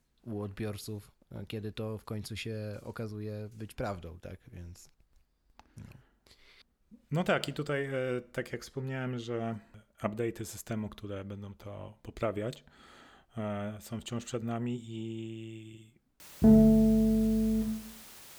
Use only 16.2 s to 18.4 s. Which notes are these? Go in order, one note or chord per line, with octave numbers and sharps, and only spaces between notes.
G1 A3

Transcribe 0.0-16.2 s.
u odbiorców, kiedy to w końcu się okazuje być prawdą, tak? Więc. No, no tak, i tutaj, e, tak jak wspomniałem, że update'y systemu, które będą to poprawiać, e, są wciąż przed nami i